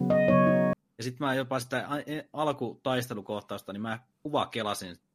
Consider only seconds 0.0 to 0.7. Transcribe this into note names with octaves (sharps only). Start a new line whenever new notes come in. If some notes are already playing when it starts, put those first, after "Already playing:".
Already playing: C#3 F#3 B3
D#5
C#3 F#3 B3 D#4 C#5
D#4